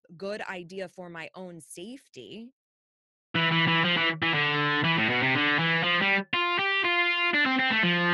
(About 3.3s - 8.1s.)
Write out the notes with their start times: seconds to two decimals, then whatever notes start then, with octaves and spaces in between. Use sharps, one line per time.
3.35 E3
3.51 E3
3.68 E3
3.85 F3
3.97 E3
4.22 E3
4.34 D3
4.85 E3
4.98 A2
5.10 B2
5.23 C3
5.35 D3
5.59 E3
5.84 F3
6.01 G3
6.34 F4
6.59 G4
6.84 F4
7.34 D4
7.46 C4
7.59 C4
7.71 A3
7.83 F3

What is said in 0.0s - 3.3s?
good idea for my own safety